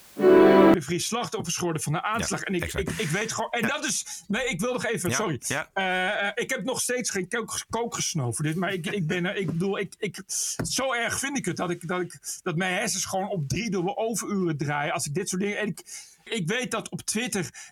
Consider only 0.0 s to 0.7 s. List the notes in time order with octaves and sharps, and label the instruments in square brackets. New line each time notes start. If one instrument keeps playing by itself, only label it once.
[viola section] D3 G3 C4 E4 F#4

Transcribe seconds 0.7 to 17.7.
de Vries slachtoffer is geworden van de aanslag. Ja, en ik, ik, ik weet gewoon... En dat is... Nee, ik wil nog even... Ja, sorry. Eh, ik heb nog steeds geen kook, kook gesnoven. Dit, maar ik, ik ben. Ik bedoel, ik, ik, zo erg vind ik het dat, ik, dat, ik, dat mijn hersens gewoon op drie dubbele overuren draaien. Als ik dit soort dingen... En ik, ik weet dat op Twitter...